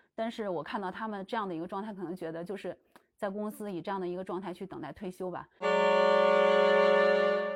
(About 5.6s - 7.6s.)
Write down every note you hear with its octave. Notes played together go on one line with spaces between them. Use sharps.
F#3 G#3 D5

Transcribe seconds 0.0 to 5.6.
但是我看到他们这样的一个状态，可能觉得就是在公司以这样的一个状态去等待退休吧。